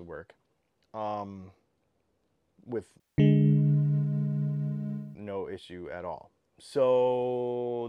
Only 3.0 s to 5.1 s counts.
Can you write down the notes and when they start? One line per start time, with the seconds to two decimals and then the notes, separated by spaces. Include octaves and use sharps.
3.18 D3 G#3